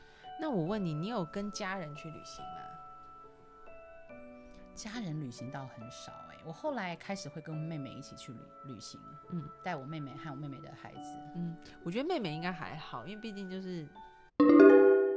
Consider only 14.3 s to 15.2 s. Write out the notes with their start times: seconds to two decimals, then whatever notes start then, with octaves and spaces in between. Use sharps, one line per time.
14.40 D4
14.49 E4
14.60 G4
14.70 B4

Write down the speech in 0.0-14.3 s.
那我问你，你有跟家人去旅行吗？家人旅行倒很少哎、我后来开始会跟妹妹一起去旅旅行，嗯，带我妹妹和我妹妹的孩子，嗯，我觉得妹妹应该还好，因为毕竟就是